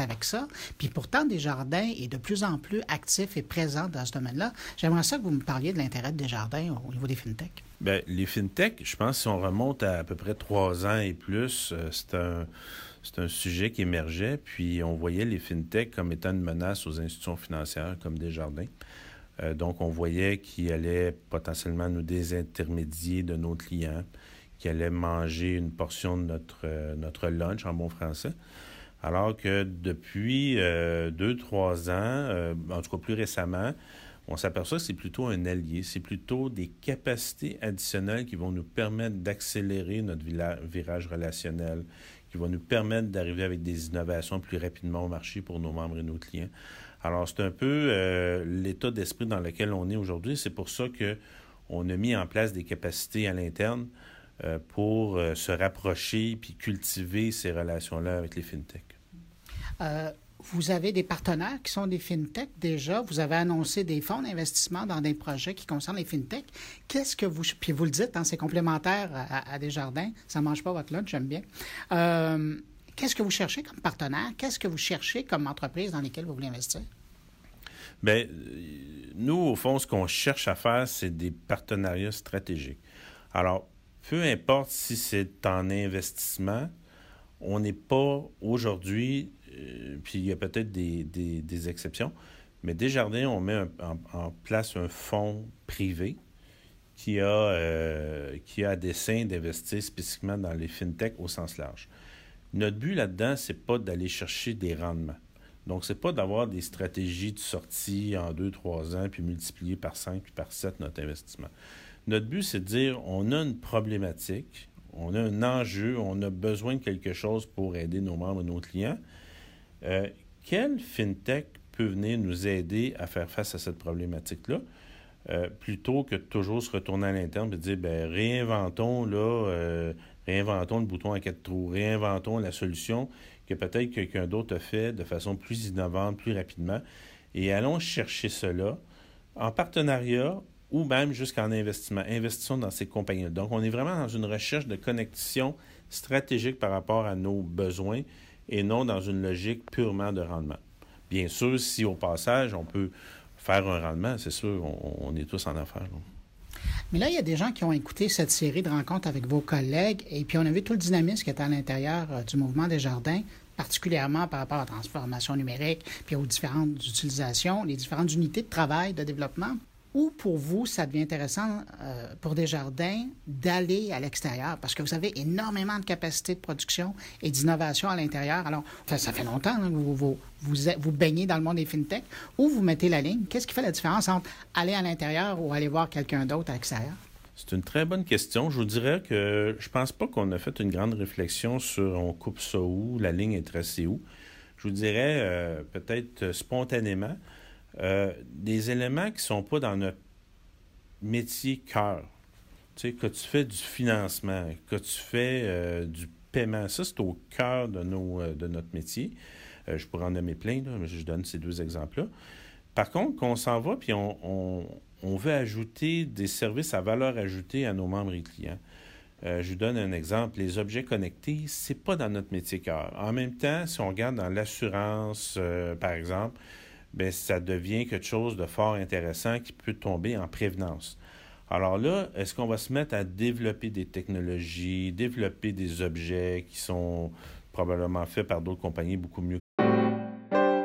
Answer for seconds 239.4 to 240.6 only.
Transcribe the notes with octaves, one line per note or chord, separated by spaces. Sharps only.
A2 G3 C4 F#4
G3 D4 G4 C5